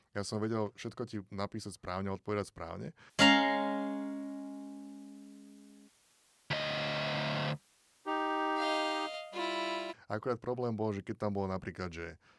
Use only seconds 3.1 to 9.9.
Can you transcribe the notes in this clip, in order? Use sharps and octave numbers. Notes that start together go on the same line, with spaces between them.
G#3 C#4 F5 A#5
D2 D#5
D#4 G4
D#5 F5
G3 E4 F4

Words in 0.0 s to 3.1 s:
Ja som vedel všetko ti napísať správne, odpovedať správne.